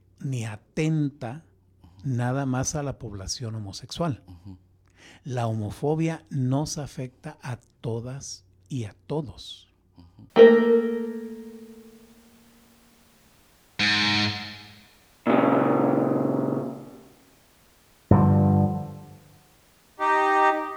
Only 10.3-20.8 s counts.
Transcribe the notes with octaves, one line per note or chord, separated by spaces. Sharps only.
A3 A#3 A#4
G#2
A#2 C#3
G2 D3 F3
D#4 G4